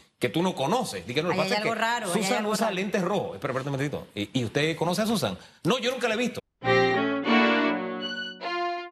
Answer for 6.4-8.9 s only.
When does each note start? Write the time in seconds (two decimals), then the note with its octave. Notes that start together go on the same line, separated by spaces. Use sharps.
6.65 A#1 C4 G4 G5 A#6 C7
6.94 A3 C#4
7.26 A3 A#3 D4 E4 F#4
7.70 F#3
8.02 F#6
8.42 F4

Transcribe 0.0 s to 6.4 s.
que tú no conoces? Díganos, hay algo raro, Susan usa lentes rojos. Espera, un momentito. ¿Y, usted conoce a Susan? No, yo nunca la he visto.